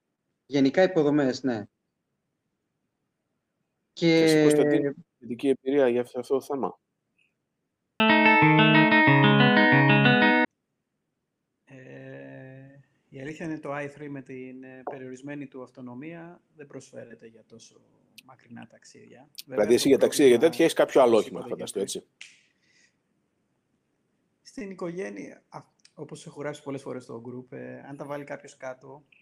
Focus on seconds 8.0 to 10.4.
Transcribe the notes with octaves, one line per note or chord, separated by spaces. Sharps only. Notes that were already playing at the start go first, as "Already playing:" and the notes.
Already playing: A3
D#4
A4
D#3
A3
D#4
D#4
C#3
G#3
B3
D#4
C#3
G#3
B3
D#4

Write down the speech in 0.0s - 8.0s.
Γενικά υποδομές, ναι. Και... Εσύ πώς την ειδική εμπειρία για αυτό το θέμα.